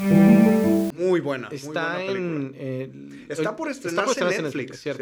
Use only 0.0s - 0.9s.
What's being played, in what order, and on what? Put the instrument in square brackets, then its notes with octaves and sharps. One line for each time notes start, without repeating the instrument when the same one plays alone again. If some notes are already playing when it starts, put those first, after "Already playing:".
Already playing: [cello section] G3
[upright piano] E3
A3
A4
E4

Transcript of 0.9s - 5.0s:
Muy buena. Está en. Eh, está por estrenarse, en Netflix, ¿cierto?